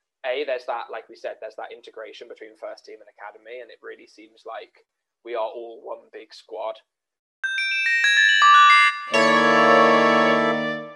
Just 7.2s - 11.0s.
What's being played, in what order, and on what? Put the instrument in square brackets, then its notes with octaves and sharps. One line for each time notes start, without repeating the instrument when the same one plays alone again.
[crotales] G6
D7
E7
A#6
G#6
A6
F#7
D6
F#6
C7
[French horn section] D#3 A#3 [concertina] E4 A4 E5 [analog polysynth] C#5 [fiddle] D5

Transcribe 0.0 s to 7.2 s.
a there's that like we said, there's that integration between first team and academy, and it really seems like we are all one big squad.